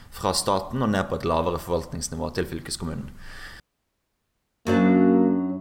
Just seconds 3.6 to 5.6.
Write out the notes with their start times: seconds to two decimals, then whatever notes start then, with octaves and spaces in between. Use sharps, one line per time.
4.67 F#2 F#3 A#3 D4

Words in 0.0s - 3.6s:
fra staten og ned på et lavere forvaltningsnivå til fylkeskommunen.